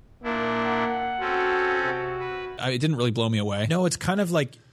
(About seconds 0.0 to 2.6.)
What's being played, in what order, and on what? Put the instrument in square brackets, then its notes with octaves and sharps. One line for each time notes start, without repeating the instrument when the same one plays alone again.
[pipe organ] A#2 D4 E4 [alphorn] A#3
[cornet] F#5
[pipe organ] C4 C#4 A4 [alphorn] F#4
[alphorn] C3 [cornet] F#4
[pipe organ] B4